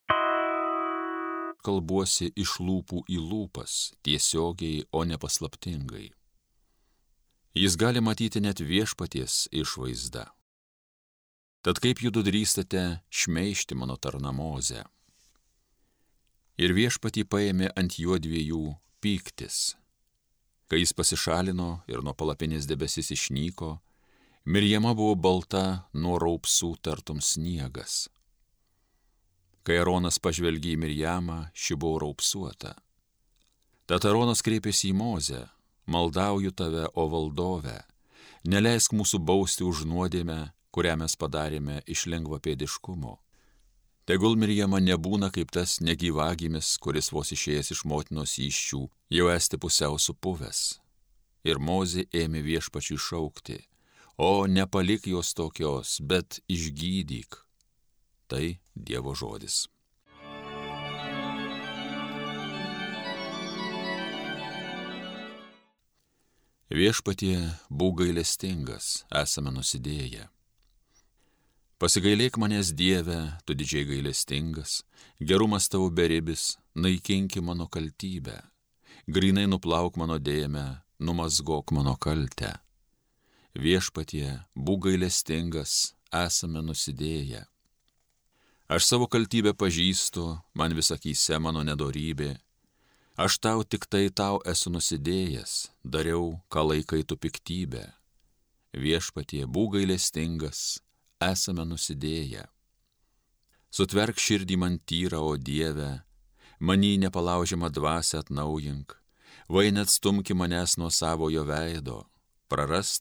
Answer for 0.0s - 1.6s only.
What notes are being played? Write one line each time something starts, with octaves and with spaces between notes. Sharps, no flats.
E4 F#4 D#5 C6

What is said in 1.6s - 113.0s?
kalbuosi iš lūpų į lūpas, tiesiogiai, o ne paslaptingai. Jis gali matyti net viešpaties išvaizdą. Tad kaip jūs drįstate šmeišti mano tarnamozę? Ir viešpatį paėmė ant juo dviejų pyktis. Kai jis pasišalino ir nuo palapinės debesis išnyko, Mirjama buvo balta nuo raupsų tartum sniegas. Kai Aronas pažvelgė į Mirjamą, ši buvo raupsuota. Tad Aronas kreipėsi į Mozę, maldauju tave, o valdove, neleisk mūsų bausti už nuodėmę kurią mes padarėme iš lengvapėdiškumo. Tegul Mirjama nebūna kaip tas negyvagimis, kuris vos išėjęs iš motinos iššių jau esti pusiau supuvęs. Ir Mozė ėmė viešpačiui šaukti, o nepalik jos tokios, bet išgydyk. Tai Dievo žodis. Viešpatie būk gailestingas, esame nusidėję. Pasigailėk manęs Dieve, tu didžiai gailestingas, gerumas tavo beribis, naikinki mano kaltybę, grinai nuplauk mano dėmę, numazgok mano kaltę. Viešpatie, būk gailestingas, esame nusidėję. Aš savo kaltybę pažįstu, man visakyse mano nedorybė. Aš tau tik tai tau esu nusidėjęs, dariau, ką laikai tu piktybę. Viešpatie, būk gailestingas, esame nusidėję. Sutverk širdį man tyrą, o Dieve, manį nepalaužiamą dvasę atnaujink, vai net stumki manęs nuo savojo veido, praras